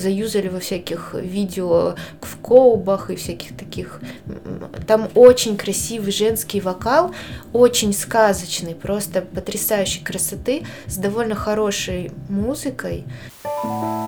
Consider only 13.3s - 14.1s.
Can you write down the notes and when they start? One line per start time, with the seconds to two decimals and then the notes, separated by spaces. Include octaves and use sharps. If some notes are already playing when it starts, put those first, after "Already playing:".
13.45 D5 A5
13.57 B5
13.63 A2
13.70 F#5
13.82 E4 A5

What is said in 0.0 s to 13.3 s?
заюзали во всяких видео в коубах и всяких таких. Там очень красивый женский вокал, очень сказочный, просто потрясающей красоты, с довольно хорошей музыкой.